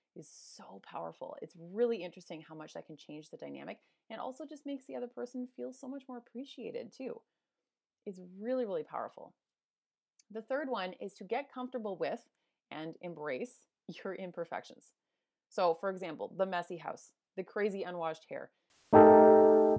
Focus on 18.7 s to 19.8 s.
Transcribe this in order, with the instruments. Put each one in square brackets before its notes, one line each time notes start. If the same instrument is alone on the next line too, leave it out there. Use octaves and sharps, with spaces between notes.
[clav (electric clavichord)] A3 D#4 G4 A4 A#4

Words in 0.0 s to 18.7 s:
is so powerful. It's really interesting how much that can change the dynamic and also just makes the other person feel so much more appreciated too. It's really, really powerful. The third one is to get comfortable with and embrace your imperfections. So, for example, the messy house, the crazy unwashed hair,